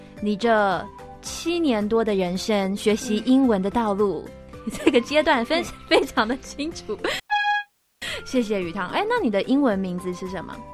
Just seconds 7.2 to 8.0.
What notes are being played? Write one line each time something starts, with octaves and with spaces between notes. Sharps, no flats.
G#5